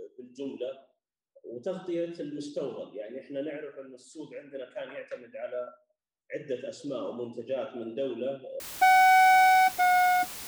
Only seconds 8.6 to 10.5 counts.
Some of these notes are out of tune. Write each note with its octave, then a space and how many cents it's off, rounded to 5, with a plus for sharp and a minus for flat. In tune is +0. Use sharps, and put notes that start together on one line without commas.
F#5 +25
F#5 -35